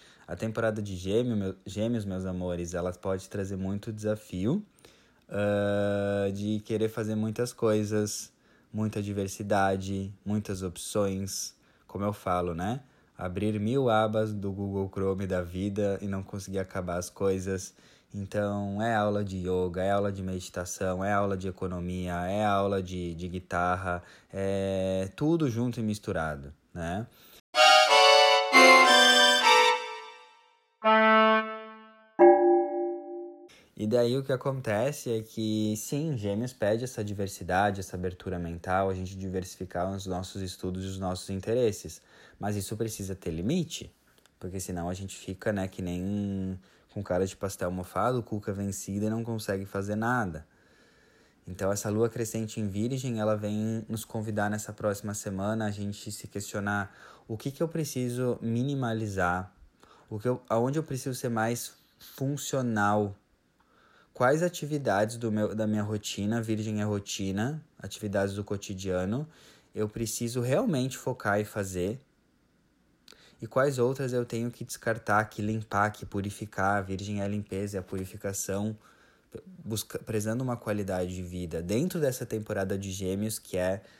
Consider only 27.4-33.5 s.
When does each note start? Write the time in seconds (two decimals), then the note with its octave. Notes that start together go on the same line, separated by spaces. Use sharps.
27.57 D#5 F#5 G5 F6 G#6
27.89 A4 C#5 D5 F#5 B5
28.53 C4 F4 F#4 A4 C#5 C7
28.87 B3 D5 G6 A6
29.42 A4 B4 A#5 D6 A#6
30.84 A3
32.19 D4 F4 D5 G5